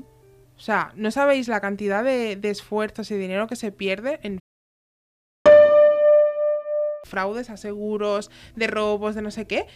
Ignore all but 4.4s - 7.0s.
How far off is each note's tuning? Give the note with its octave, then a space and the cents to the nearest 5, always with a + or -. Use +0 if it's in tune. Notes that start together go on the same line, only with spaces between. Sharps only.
D5 +20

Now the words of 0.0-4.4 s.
O sea, no sabéis la cantidad de, de esfuerzos y dinero que se pierde en